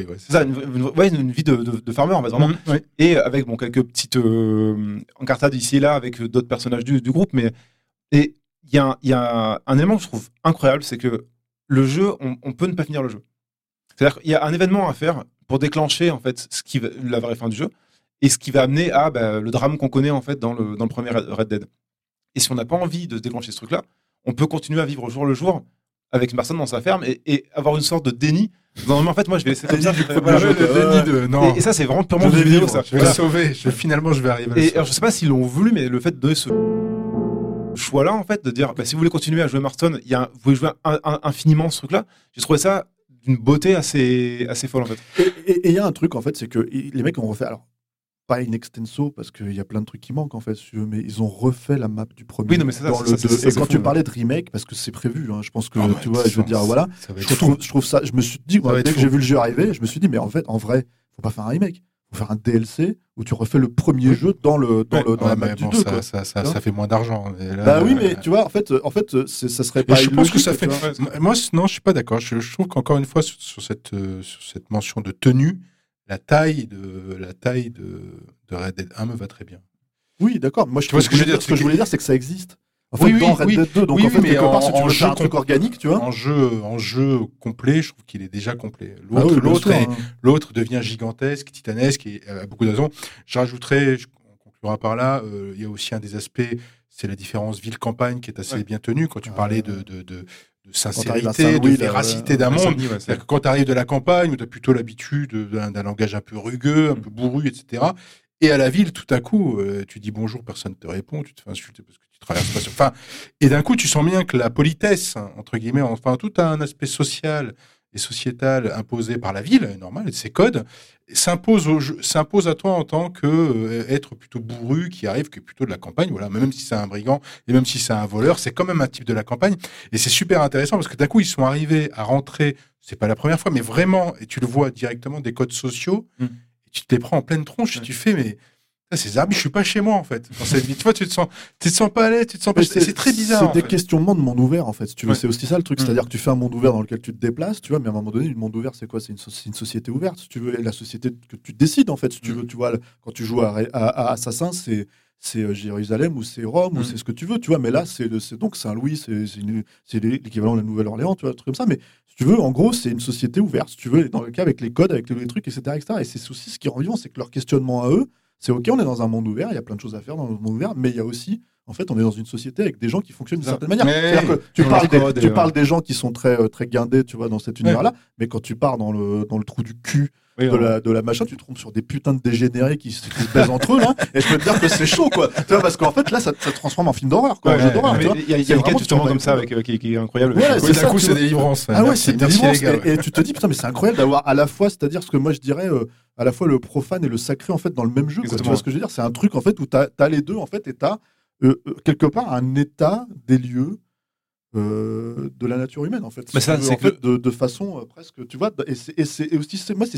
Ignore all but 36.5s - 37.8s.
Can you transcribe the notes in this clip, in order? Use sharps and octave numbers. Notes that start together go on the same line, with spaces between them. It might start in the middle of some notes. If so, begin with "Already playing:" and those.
Already playing: B1 A#2 F3 G#3 A3 A4
B1 A#2 F3 G#3